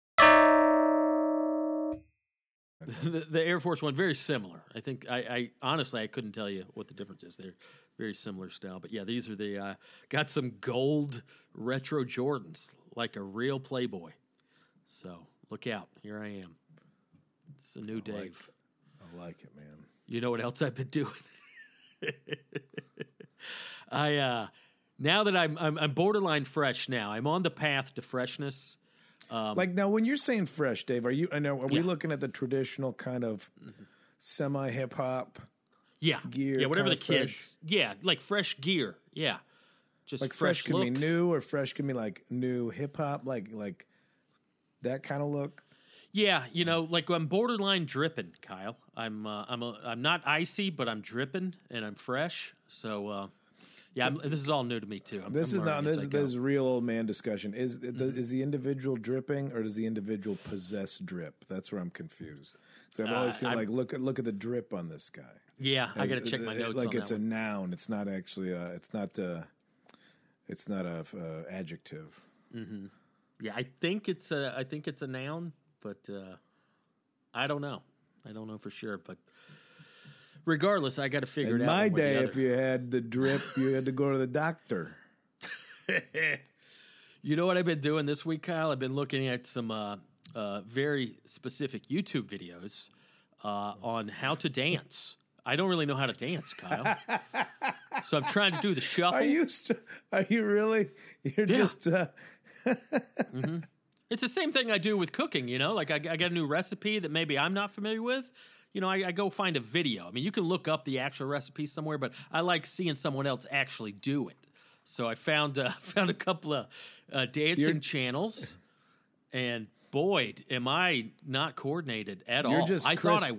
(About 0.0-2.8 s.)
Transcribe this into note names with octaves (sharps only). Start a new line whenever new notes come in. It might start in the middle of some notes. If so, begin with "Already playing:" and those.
D#4 C#5 D5 E5